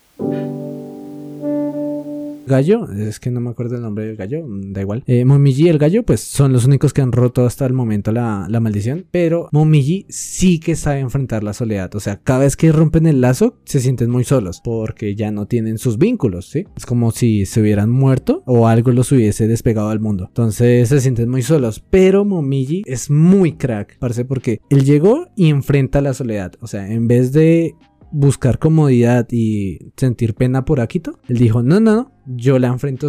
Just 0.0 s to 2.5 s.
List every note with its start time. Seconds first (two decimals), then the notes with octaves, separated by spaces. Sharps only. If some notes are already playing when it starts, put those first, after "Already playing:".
0.19 D3 G3 B3 D4 F#4
1.41 D4
1.71 D4
2.02 D4